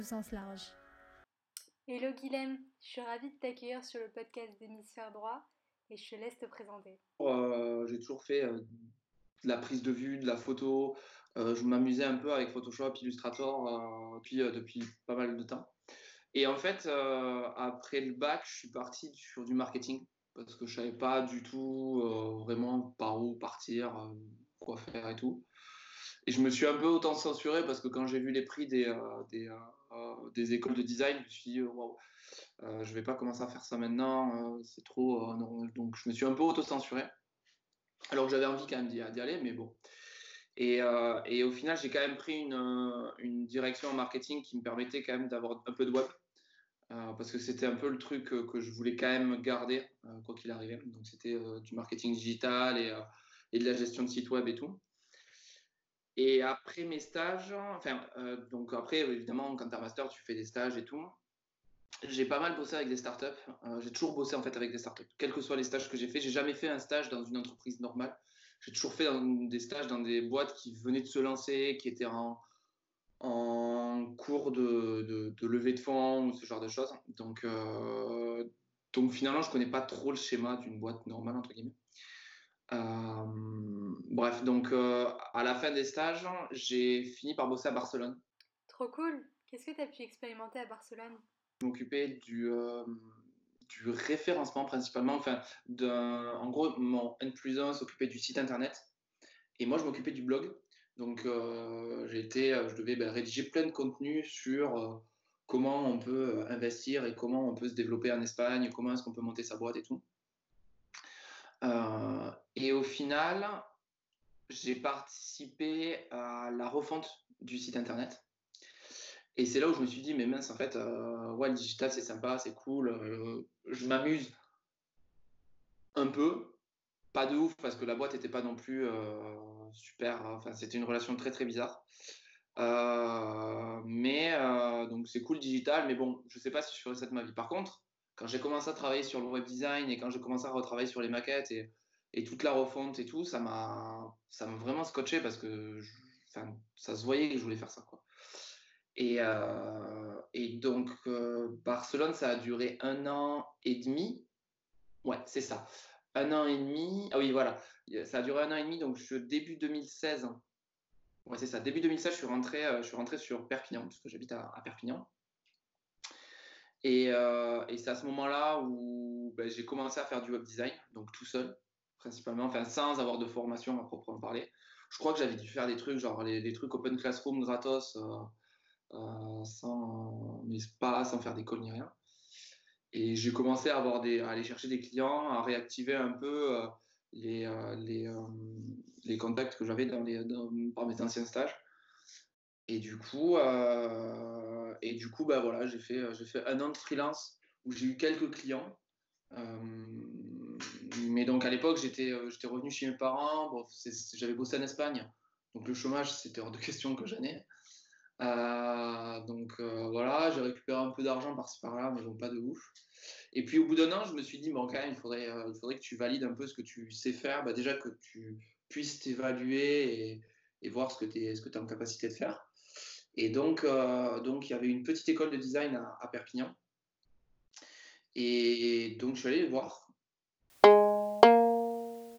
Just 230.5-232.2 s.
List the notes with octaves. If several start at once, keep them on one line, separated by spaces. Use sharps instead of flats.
G#3
A#3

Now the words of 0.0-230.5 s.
au sens large. Hello Guilhem, je suis ravie de t'accueillir sur le podcast d'Hémisphère Droit et je te laisse te présenter. Euh, j'ai toujours fait euh, de la prise de vue, de la photo. Euh, je m'amusais un peu avec Photoshop, Illustrator puis, depuis pas mal de temps. Et en fait, euh, après le bac, je suis parti sur du marketing parce que je savais pas du tout euh, vraiment par où partir, euh, quoi faire et tout. Et je me suis un peu autant censuré parce que quand j'ai vu les prix des, des, écoles de design, je me suis dit, waouh, je vais pas commencer à faire ça maintenant, c'est trop. donc je me suis un peu auto-censuré. Alors que j'avais envie quand même d'y aller, mais bon. Et, et, au final, j'ai quand même pris une, une, direction en marketing qui me permettait quand même d'avoir un peu de web. Euh, parce que c'était un peu le truc que, je voulais quand même garder, euh, quoi qu'il arrivait. Donc, c'était euh, du marketing digital et, de la gestion de site web et tout. Et après mes stages, enfin, donc après, évidemment, quand tu as master, tu fais des stages et tout. J'ai pas mal bossé avec des startups. j'ai toujours bossé en fait avec des startups, quels que soient les stages que j'ai fait. J'ai jamais fait un stage dans une entreprise normale. J'ai toujours fait des stages dans des boîtes qui venaient de se lancer, qui étaient en, en cours de, de, levée de fonds ou ce genre de choses. Donc, euh, donc finalement, je connais pas trop le schéma d'une boîte normale, entre guillemets. Euh, bref, donc euh, à la fin des stages, j'ai fini par bosser à Barcelone. Trop cool. Qu'est-ce que tu as pu expérimenter à Barcelone? Je m'occupais du, du référencement principalement. Enfin, en gros, mon N plus 1 s'occupait du site internet et moi, je m'occupais du blog. Donc, euh, été, euh, je devais ben, rédiger plein de contenus sur euh, comment on peut investir et comment on peut se développer en Espagne, comment est-ce qu'on peut monter sa boîte et tout. et au final, j'ai participé à la refonte du site internet. Et c'est là où je me suis dit, mais mince, en fait, ouais, le digital, c'est sympa, c'est cool, je m'amuse un peu, pas de ouf, parce que la boîte n'était pas non plus super. Enfin, c'était une relation très très bizarre. Euh, mais euh, donc c'est cool digital, mais bon, je sais pas si je ferai ça de ma vie. Par contre, quand j'ai commencé à travailler sur le web design et quand j'ai commencé à retravailler sur les maquettes et, et toute la refonte et tout, ça m'a ça m'a vraiment scotché parce que ça se voyait que je voulais faire ça quoi. Et, euh, et donc Barcelone, ça a duré un an et demi. Ouais, c'est ça un an et demi. Ah oui, voilà. Ça a duré un an et demi, donc je, début 2016. Ouais, c'est ça. Début 2016, je suis rentré, euh, je suis rentré sur Perpignan, parce que j'habite à, Perpignan. Euh, et, c'est à ce moment-là où ben, j'ai commencé à faire du web design, donc tout seul, principalement, enfin sans avoir de formation à proprement parler. Je crois que j'avais dû faire des trucs, genre les, trucs Open Classroom gratos, euh, sans, mais pas sans faire d'école ni rien. Et j'ai commencé à, avoir des, à aller chercher des clients, à réactiver un peu euh, les, euh, les, euh, les, contacts que j'avais dans les, par mes anciens stages. Et du coup, et du coup bah, voilà, j'ai fait, j'ai fait un an de freelance où j'ai eu quelques clients. mais donc à l'époque, j'étais, j'étais revenu chez mes parents. Bon, j'avais bossé en Espagne. Donc le chômage, c'était hors de question que j'en ai. Euh, donc euh, voilà, j'ai récupéré un peu d'argent par-ci par-là, mais bon, pas de ouf. Et puis au bout d'un an, je me suis dit, bon, quand même, il faudrait, euh, il faudrait que tu valides un peu ce que tu sais faire. Bah, déjà que tu puisses t'évaluer et, voir ce que tu es, en capacité de faire. Et donc, donc, il y avait une petite école de design à, Perpignan. Et donc, je suis allé les voir.